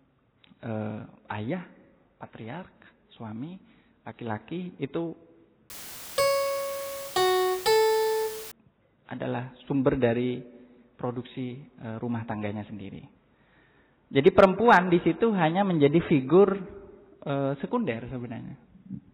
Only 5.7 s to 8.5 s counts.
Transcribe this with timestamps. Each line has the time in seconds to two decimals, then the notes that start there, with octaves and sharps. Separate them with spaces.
6.18 C#5
7.16 F#4
7.66 A4